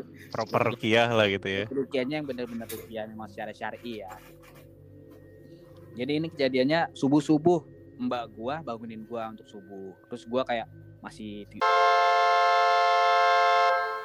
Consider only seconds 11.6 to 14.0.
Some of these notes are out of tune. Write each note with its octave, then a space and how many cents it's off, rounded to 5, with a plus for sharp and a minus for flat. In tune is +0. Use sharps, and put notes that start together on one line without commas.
A4 -10 C5 +25 F5 +0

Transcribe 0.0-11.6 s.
Proper rukiah lah gitu ya. rukiahnya yang benar-benar rukiah memang secara syar'i ya. Jadi ini kejadiannya subuh-subuh mbak gua bangunin gua untuk subuh. Terus gua kayak masih